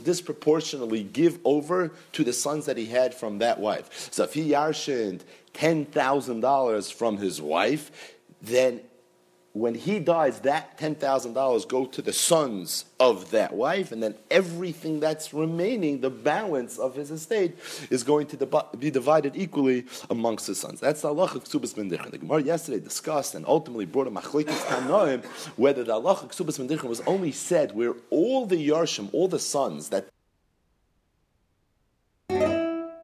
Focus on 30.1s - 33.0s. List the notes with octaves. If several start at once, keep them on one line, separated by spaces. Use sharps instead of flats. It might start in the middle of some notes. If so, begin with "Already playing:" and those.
F#4
D4
D#5
E4